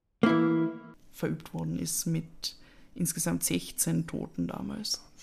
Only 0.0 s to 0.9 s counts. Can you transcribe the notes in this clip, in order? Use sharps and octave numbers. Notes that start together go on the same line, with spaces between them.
E3 A#3 E4